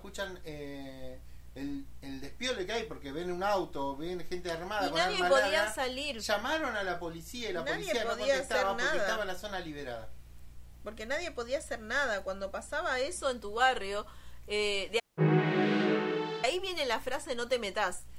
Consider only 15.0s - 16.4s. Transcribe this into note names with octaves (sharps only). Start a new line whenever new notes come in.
D#3 E3 F#3 G#3 D#4 F#4
A4